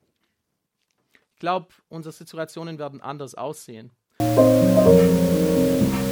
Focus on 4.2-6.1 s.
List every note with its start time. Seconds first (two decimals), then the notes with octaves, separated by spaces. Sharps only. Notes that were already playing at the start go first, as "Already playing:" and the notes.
Already playing: A#2 D#4 C#5 F5
4.37 C4 C5 D#5
4.61 F#3
4.76 D#5
4.85 F2 A#4 C#5
5.08 G#3
5.32 D#3
5.56 C3
5.80 C2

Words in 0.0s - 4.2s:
ich glaube, unsere Situationen werden anders aussehen.